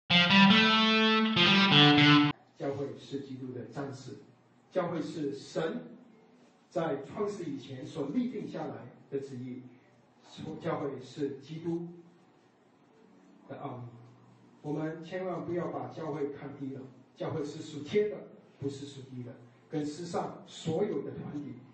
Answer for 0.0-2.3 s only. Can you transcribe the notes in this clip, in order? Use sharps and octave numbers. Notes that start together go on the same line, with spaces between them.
F3
G3
A3
F3
G3
D3
D3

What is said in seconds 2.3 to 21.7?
教会是基督的战士，教会是神在创世以前所立定下来的旨意，教会是基督的奥秘。我们千万不要把教会看低了，教会是属天的，不是属地的，跟世上所有的团体